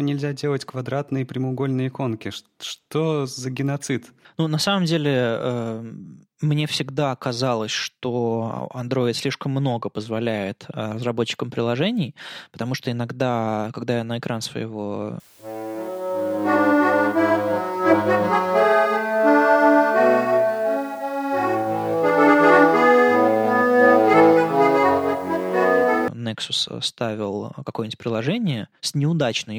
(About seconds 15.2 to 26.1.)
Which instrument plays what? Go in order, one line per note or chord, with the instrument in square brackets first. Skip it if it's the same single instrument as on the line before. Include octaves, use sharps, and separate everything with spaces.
[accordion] A2
F#3
G#2
D4 F#4
G#2 F#4
G#2 E4
F#3
G#2 E4
F#4
F#3
G#4
A3 G#4
A3
D4
A3
B2 F#4
A3
C#4
C#4
A2 F#4
E3
D4 G#4
A4
G#4
E3 G#4
F#4
B3 G#4
A2
B3
A2
G#4
E3 A4
B4
C#3
G#4
G#4
F#2 F#4
G#4
F#2
E4
B3 F#4
A2 A4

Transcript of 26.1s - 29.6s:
Nexus ставил какое-нибудь приложение с неудачной